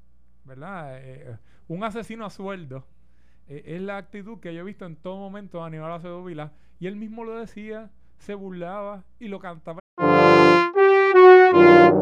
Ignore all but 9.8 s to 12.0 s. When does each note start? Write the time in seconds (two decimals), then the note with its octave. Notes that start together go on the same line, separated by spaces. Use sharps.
9.99 G2 D3 F3 F4
10.77 G4
11.15 F#4
11.53 G2 D#3 F#3 F4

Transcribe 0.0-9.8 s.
¿verdad? Eh, un asesino a sueldo eh, es la actitud que yo he visto en todo momento a Aníbal Acevedo Vila y él mismo lo decía, se burlaba y lo cantaba